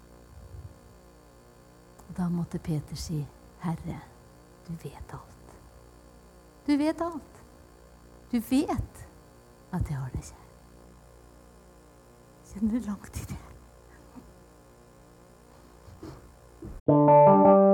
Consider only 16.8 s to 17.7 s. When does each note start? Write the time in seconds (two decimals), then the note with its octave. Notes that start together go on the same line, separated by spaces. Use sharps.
16.88 D3
17.08 D4
17.27 G3
17.45 G3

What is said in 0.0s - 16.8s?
Da måtte Peter si, Herre, du vet alt. Du vet alt. Du vet at jeg har deg kjær. Kjenner langt i det?